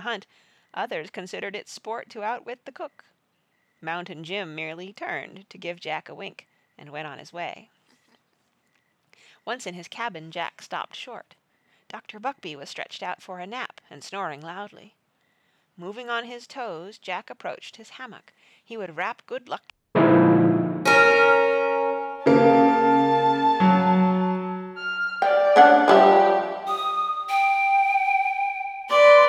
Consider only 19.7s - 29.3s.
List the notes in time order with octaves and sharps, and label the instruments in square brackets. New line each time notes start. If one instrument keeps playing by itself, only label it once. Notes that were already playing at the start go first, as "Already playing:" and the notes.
[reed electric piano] A#2 D3 F3 G#3 D#4 E4
[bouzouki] C#4 A#4
[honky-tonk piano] C#3 A#3 [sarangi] A5
[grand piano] F#3
[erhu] F6
[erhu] D5 [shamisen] G5
[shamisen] C#4 D4 F#5
[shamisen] F3 G3 E5 [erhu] G4
[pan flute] D#6
G5
[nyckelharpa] B4 D5 [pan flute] C6